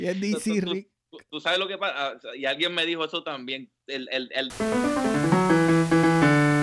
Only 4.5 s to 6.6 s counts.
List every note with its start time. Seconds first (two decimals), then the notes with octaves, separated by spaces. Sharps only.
4.60 A3
4.72 B3
4.84 D4
4.96 C4
5.04 A3
5.14 D3
5.23 E3
5.32 F#3
5.49 E3
5.68 E3
5.91 E3
6.03 E3
6.22 D3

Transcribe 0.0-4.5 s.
Y es DC Rican tú sabes lo que pasa, ah, y alguien me dijo eso también, el, el, el